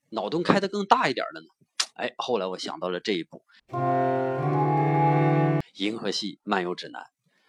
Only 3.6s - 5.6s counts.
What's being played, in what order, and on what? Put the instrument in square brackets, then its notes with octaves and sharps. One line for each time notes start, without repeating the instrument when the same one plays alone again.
[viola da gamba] C3 [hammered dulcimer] F4
[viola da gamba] D3 E3 [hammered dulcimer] F#4
[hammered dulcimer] G#4
G4
G#4
G4
F#4